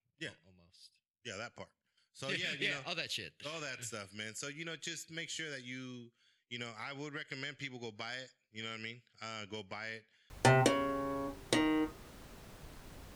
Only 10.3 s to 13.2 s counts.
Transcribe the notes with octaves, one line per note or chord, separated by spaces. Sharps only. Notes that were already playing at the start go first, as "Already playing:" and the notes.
C3
C#3
D#3